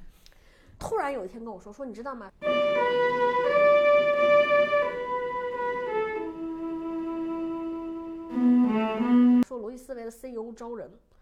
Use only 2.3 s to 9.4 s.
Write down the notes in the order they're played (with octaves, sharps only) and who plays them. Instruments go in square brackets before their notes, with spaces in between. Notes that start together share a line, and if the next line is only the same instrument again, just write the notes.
[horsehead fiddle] D5
B4
D5
D5
B4
B4
A4
E4
B3
A3
B3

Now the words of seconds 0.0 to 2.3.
突然有一天跟我说说你知道吗？